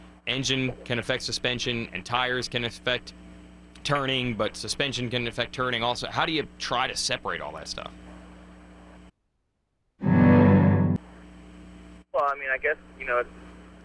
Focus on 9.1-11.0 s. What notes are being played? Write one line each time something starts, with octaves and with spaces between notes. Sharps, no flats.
G2 B2 D3 E3 F#3 G3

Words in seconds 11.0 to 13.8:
Well, I mean, I guess you know,